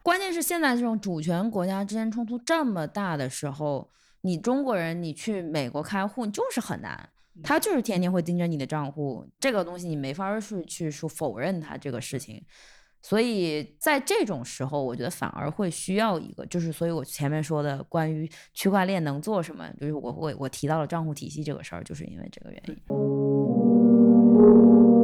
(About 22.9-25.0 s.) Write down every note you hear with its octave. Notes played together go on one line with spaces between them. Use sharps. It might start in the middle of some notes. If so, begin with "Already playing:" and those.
Already playing: C#3 G#3 C#4
B2 G3 A#3
G#4